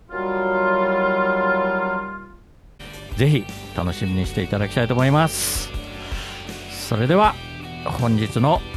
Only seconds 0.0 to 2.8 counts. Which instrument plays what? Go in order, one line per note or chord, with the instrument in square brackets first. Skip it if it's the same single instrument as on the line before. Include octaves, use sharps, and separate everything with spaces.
[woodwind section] D#2 G3 F4 [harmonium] F#3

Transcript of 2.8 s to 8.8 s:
ぜひ楽しみにしていただきたいと思います。それでは本日の